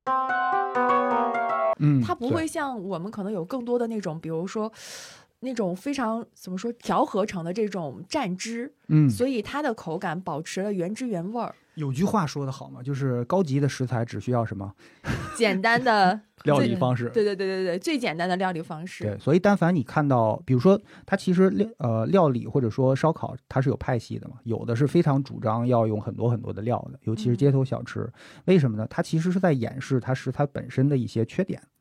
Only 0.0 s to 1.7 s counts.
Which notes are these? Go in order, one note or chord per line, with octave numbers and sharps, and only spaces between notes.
C4
F#5
G4
B3
C#5
A#3
F5
E5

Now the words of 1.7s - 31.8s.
嗯，它不会像我们可能有更多的那种，比如说。那种非常怎么说调和成的这种蘸汁，嗯，所以它的口感保持了原汁原味儿。有句话说的好嘛，就是高级的食材只需要什么？简单的料理方式。对对对对对，最简单的料理方式。对，所以但凡你看到，比如说它其实料呃料理或者说烧烤，它是有派系的嘛，有的是非常主张要用很多很多的料的，尤其是街头小吃。为什么呢？它其实是在掩饰它食材本身的一些缺点。